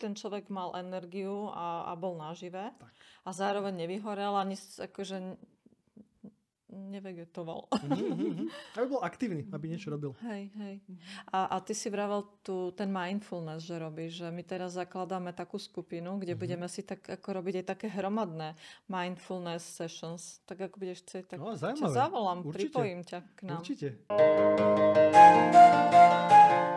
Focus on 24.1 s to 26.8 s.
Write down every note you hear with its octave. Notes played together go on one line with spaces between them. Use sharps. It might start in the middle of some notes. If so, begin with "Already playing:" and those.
Already playing: G#2 G#3
D#3
G#2
G#2
D#3
D#3
F3 G#5
A#3
F3 F5
D4
F3 F5
D4
D3 G#5
F3